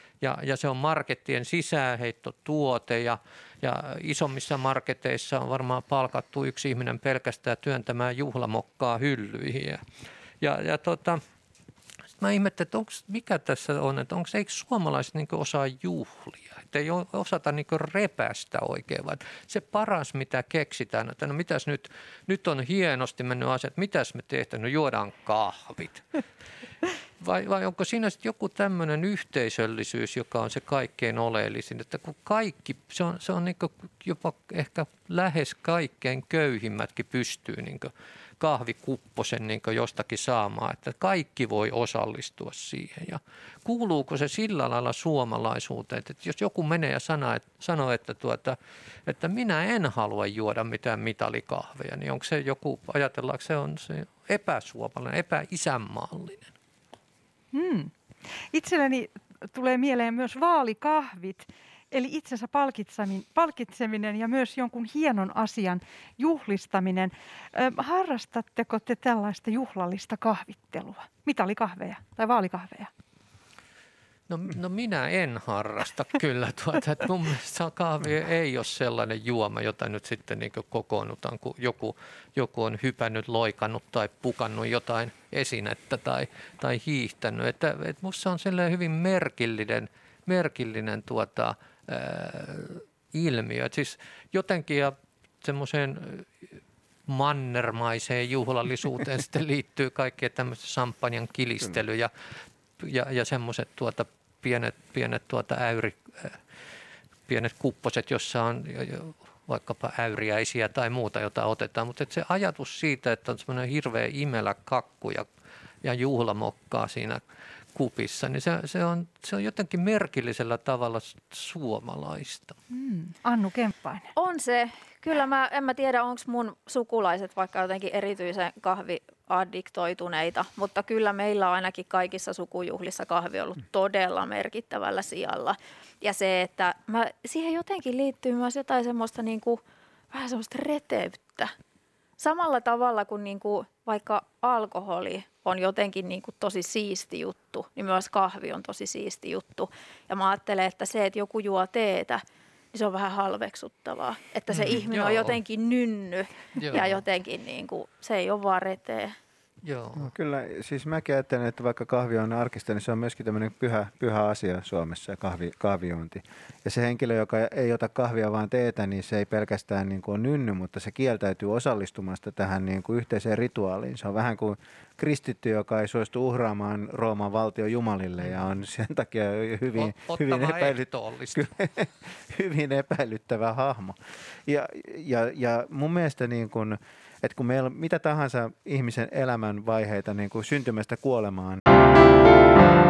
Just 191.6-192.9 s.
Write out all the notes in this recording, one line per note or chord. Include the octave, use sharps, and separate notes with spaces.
D2 C3 G3 D4 F4
E4 G4
F4 A4
G2 D3 F3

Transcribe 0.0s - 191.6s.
ja, ja se on markettien sisäänheittotuote ja, ja isommissa marketeissa on varmaan palkattu yksi ihminen pelkästään työntämään juhlamokkaa hyllyihin. Ja, ja tota, mä ihmettelin, että onks, mikä tässä on, että onko eikö suomalaiset niin osaa juhlia, että ei osata niin repästä oikein, vaan se paras mitä keksitään, että no mitäs nyt, nyt on hienosti mennyt asiat, mitäs me tehdään, no juodaan kahvit. Vai, vai onko siinä sitten joku tämmöinen yhteisöllisyys, joka on se kaikkein oleellisin, että kun kaikki, se on, se on niin jopa ehkä lähes kaikkein köyhimmätkin pystyy niin kahvikupposen niin jostakin saamaan, että kaikki voi osallistua siihen. Ja kuuluuko se sillä lailla suomalaisuuteen, että jos joku menee ja sanoo, että, sanoo, että, tuota, että minä en halua juoda mitään mitalikahveja, niin onko se joku, ajatellaanko se on se epäsuomalainen, epäisänmaallinen? Hmm. Itselleni tulee mieleen myös vaalikahvit. Eli itsensä palkitseminen ja myös jonkun hienon asian juhlistaminen. Harrastatteko te tällaista juhlallista kahvittelua? Mitalikahveja tai vaalikahveja? No, no minä en harrasta kyllä tuota, että mun mielestä kahvi ei ole sellainen juoma, jota nyt sitten niin kokoonnutaan, kun joku, joku on hypännyt, loikannut tai pukannut jotain esinettä tai, tai hiihtänyt. Että, että musta on sellainen hyvin merkillinen, merkillinen tuota, ilmiö. Et siis jotenkin ja semmoiseen mannermaiseen juhlallisuuteen sitten liittyy kaikkea tämmöistä sampanjan kilistely ja, ja, ja semmoiset tuota pienet, pienet tuota äyri, pienet kupposet, jossa on vaikkapa äyriäisiä tai muuta, jota otetaan. Mutta se ajatus siitä, että on semmoinen hirveä imelä kakku ja, ja juhlamokkaa siinä kupissa, niin se, se, on, se on jotenkin merkillisellä tavalla suomalaista. Mm. Annu Kemppainen. On se. Kyllä mä, en mä tiedä, onko mun sukulaiset vaikka jotenkin erityisen kahvi addiktoituneita, mutta kyllä meillä on ainakin kaikissa sukujuhlissa kahvi ollut todella merkittävällä sijalla. Ja se, että mä, siihen jotenkin liittyy myös jotain semmoista niin kuin, vähän semmoista reteyttä. Samalla tavalla kuin, niin kuin vaikka alkoholi on jotenkin niin kuin tosi siisti juttu, niin myös kahvi on tosi siisti juttu. Ja mä ajattelen, että se, että joku juo teetä, niin se on vähän halveksuttavaa. Että se mm, ihminen on jotenkin nynny joo. ja jotenkin niin kuin, se ei ole vaan reteä. Joo. No, kyllä, siis mäkin ajattelen, että vaikka kahvi on arkista, niin se on myöskin tämmöinen pyhä, pyhä asia Suomessa, kahvi, kahviointi. Ja se henkilö, joka ei ota kahvia vaan teetä, niin se ei pelkästään niin kuin ole nynny, mutta se kieltäytyy osallistumasta tähän niin kuin yhteiseen rituaaliin. Se on vähän kuin kristitty, joka ei suostu uhraamaan Rooman valtion jumalille ja on sen takia hyvin, hyvin, epäilyt, hyvin epäilyttävä hahmo. Ja, ja, ja mun mielestä niin kuin, että kun meillä on mitä tahansa ihmisen elämän vaiheita niin kuin syntymästä kuolemaan,